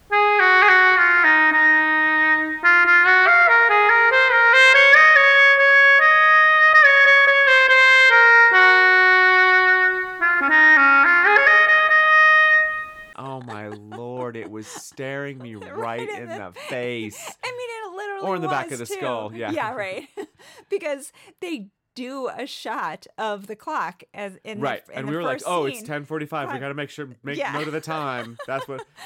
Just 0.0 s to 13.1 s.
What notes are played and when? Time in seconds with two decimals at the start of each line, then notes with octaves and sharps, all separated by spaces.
0.12 G#4
0.40 F#4
0.62 G#4
0.69 F#4
0.97 F4
1.24 D#4
1.52 D#4
2.64 F4
2.86 F4
3.06 F#4
3.27 F5
3.48 A#4
3.69 G#4
3.90 A#4
4.11 C5
4.32 A#4
4.54 C5
4.74 C#5
4.96 D#5
5.16 C#5
5.59 C#5
6.01 D#5
6.74 D#5
6.85 C#5
7.06 C#5
7.27 C#5
7.47 C5
7.69 C5
8.10 A#4
8.53 F#4
10.21 F4
10.41 C#4
10.49 D#4
10.77 C#4
11.05 F4
11.27 G#4
11.37 C#5
11.47 D#5
11.67 D#5
11.89 D#5